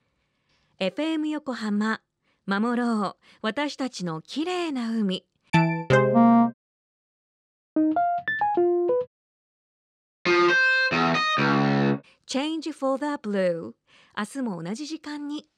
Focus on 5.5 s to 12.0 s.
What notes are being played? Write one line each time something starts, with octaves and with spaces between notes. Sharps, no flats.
E3 A5 D7
C3 G#3 C5
A#3
D#4
F5
A6
G#5
F4
B4
F3
C5
E2
D#5
C#2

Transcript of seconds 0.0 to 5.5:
FM 横浜 守ろう私たちのきれいな海